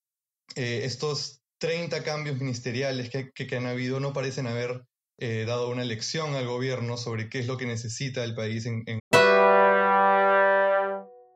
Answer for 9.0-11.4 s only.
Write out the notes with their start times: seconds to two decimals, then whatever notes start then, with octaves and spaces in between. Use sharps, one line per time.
9.13 G3 F#4 B4 E5